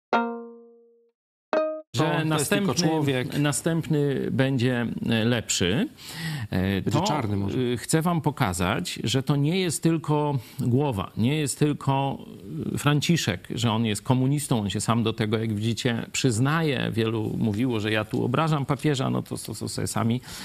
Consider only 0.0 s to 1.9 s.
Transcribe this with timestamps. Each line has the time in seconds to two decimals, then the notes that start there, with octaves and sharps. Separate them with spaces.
0.13 A#3 A#4 C5
1.53 D#4 D#5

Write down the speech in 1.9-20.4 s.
że to jest następny, tylko człowiek. następny będzie e, lepszy. E, To czarny może. e, chcę wam pokazać, że to nie jest tylko głowa, nie jest tylko Franciszek, że on jest komunistą, on się sam do tego, jak widzicie, przyznaje. Wielu mówiło, że ja tu obrażam papieża, no to, to, to sobie sami